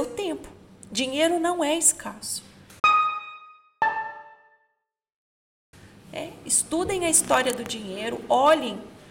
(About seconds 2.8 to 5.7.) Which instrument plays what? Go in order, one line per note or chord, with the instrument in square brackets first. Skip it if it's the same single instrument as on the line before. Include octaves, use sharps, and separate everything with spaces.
[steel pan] D#6
A5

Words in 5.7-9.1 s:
É, estudem a história do dinheiro, olhem